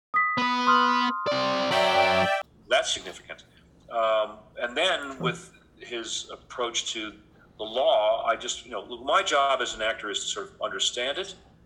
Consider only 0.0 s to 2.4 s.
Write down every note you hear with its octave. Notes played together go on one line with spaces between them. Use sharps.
D#6 B6
B3 B4
C6 D#6 F6
C4 D5
F#2 F#3 D5 E5 G5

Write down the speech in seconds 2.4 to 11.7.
that's significant. Um, and then with his approach to the law, I just, you know, my job as an actor is to sort of understand it,